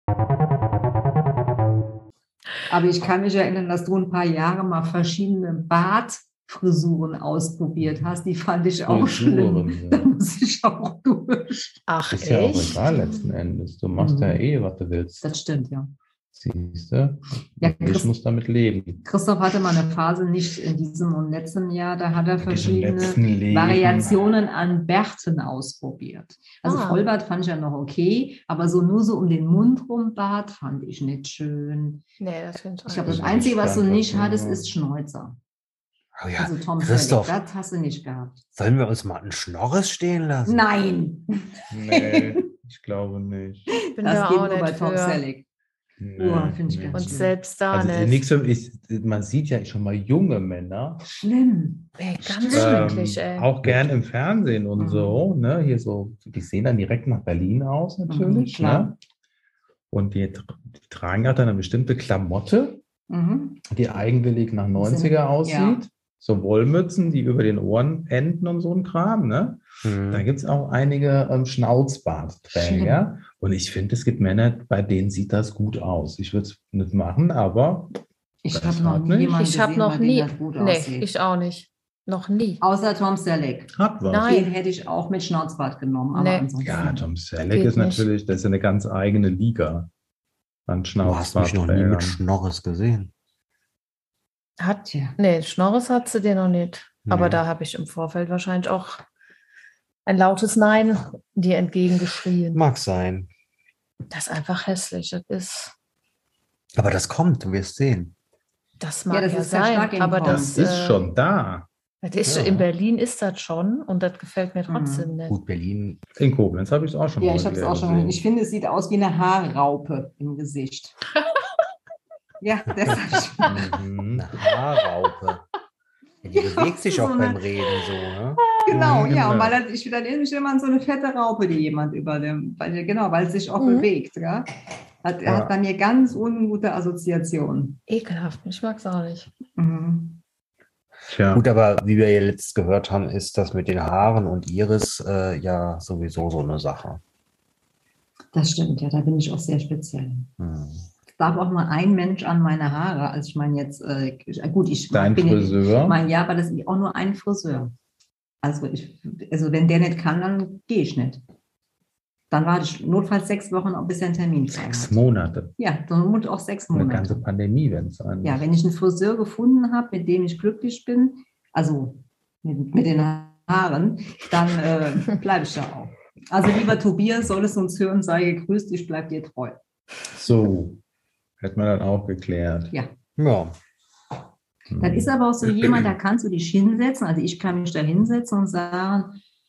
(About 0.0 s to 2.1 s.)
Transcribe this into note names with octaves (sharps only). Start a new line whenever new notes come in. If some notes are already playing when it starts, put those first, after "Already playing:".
G#2
A2
C#3
D#3
C#3
A2
G#2
B2
A2
C#3
D#3
C#3
B2
B2
A2